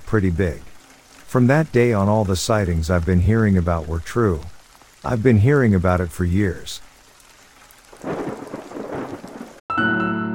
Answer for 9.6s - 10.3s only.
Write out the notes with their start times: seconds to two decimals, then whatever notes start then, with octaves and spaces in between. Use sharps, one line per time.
9.70 E6
9.78 A2 F#3 F#6
10.00 E6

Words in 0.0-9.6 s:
pretty big. From that day on, all the sightings I've been hearing about were true. I've been hearing about it for years.